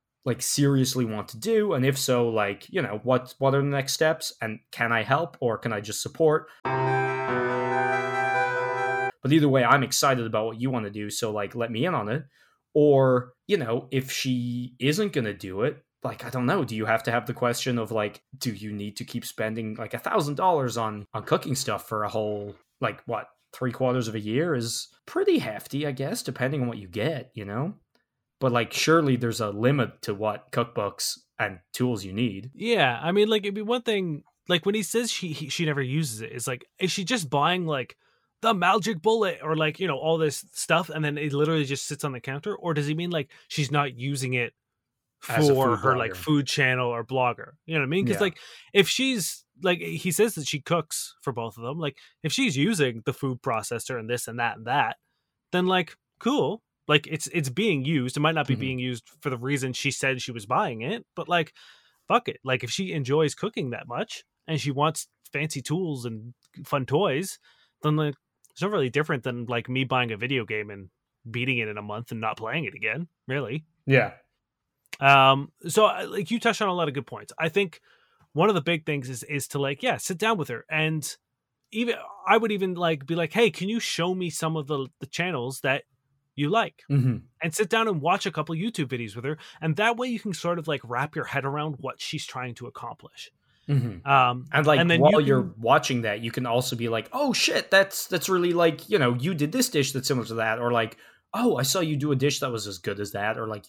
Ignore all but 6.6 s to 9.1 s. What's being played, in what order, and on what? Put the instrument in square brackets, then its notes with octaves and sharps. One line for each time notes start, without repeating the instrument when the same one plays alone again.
[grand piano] C3 [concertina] E4
[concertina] G5
E5
[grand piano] B2 [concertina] B4
[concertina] E5
G5
E5
G5
B4
E5
G5